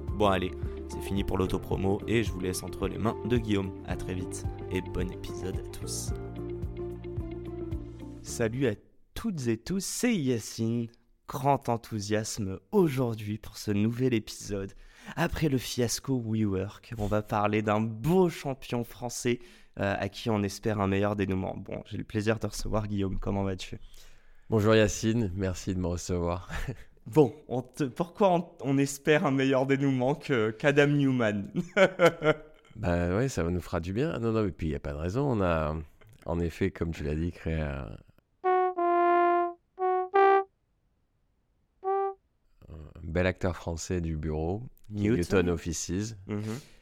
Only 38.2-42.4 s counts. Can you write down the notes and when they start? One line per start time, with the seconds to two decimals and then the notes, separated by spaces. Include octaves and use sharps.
38.45 F#4
38.78 F4
39.80 F#4
40.14 G4
41.85 G4